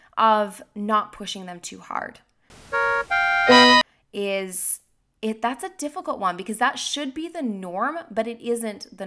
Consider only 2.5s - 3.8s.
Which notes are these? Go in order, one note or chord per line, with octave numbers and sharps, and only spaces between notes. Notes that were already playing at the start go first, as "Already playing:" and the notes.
A#4 C#5
F5 G5
B3 D#5 B5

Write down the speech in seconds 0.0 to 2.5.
of not pushing them too hard